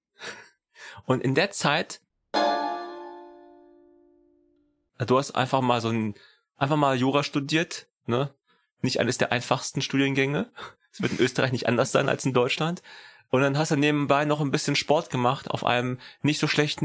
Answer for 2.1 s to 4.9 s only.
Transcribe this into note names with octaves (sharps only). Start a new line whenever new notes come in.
D4 F4 G#5 A5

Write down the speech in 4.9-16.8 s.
du hast einfach mal so ein, einfach mal Jura studiert, ne? Nicht eines der einfachsten Studiengänge. Es wird in Österreich nicht anders sein als in Deutschland. Und dann hast du nebenbei noch ein bisschen Sport gemacht auf einem nicht so schlechten